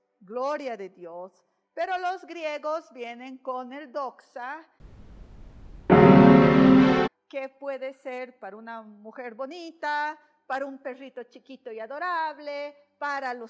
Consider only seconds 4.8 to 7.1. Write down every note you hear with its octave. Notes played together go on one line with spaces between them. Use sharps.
D#2 C#3 F#3 G3 C4
C4 F#4 A4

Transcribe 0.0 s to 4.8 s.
gloria de Dios. Pero los griegos vienen con el doxa,